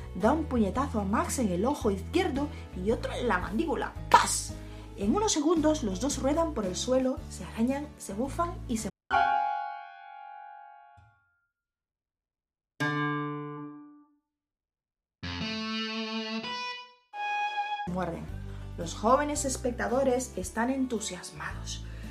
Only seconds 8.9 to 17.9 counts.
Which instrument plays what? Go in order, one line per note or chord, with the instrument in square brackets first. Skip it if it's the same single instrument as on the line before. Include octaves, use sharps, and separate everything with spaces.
[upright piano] F5 G5 G#5 C#6 F6 F#6
[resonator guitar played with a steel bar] D3
[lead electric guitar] F2
A3
B4
[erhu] G#5